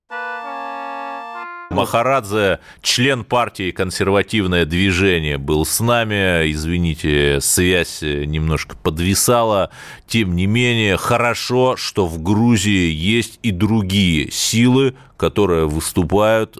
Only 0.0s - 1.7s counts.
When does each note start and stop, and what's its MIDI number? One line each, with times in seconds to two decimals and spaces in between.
0.11 1.43 58
0.11 0.38 71
0.11 1.43 81
0.45 1.19 61
1.35 1.65 65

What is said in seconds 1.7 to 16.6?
Махарадзе, член партии «Консервативное движение», был с нами. Извините, связь немножко подвисала. Тем не менее, хорошо, что в Грузии есть и другие силы, которые выступают